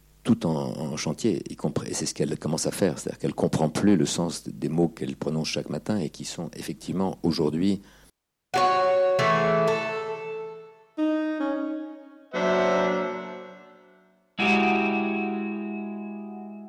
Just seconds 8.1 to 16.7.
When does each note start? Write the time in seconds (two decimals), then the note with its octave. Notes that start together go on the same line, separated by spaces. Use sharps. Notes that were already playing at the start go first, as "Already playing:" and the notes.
8.54 F#4 G4 C#5
9.19 E3 A3 G#4 A4
9.68 A4
10.98 D#4
11.40 C#4
12.34 F#3 A#3 D4 C5 E5 F#5
14.39 G#3 E4 F#4 G4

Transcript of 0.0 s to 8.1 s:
tout en, chantier, et c'est ce qu'elle commence à faire, c'est-à-dire qu'elle comprend plus le sens des mots qu'elle prononce chaque matin et qui sont effectivement aujourd'hui,